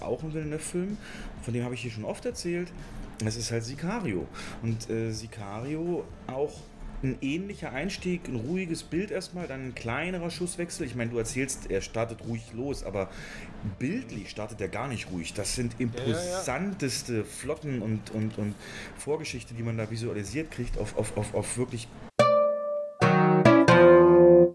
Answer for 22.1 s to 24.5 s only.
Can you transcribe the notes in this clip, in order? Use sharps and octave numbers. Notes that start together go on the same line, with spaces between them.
D5
D#3 F#3
C#4 D4 E4
E2 F3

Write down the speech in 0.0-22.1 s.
auch ein Villeneuve-Film, von dem habe ich hier schon oft erzählt. Das ist halt Sicario. Und äh, Sicario auch ein ähnlicher Einstieg, ein ruhiges Bild erstmal, dann ein kleinerer Schusswechsel. Ich meine, du erzählst, er startet ruhig los, aber bildlich startet er gar nicht ruhig. Das sind imposanteste ja, ja. Flotten und, und, und Vorgeschichte, die man da visualisiert kriegt, auf, auf, auf, auf wirklich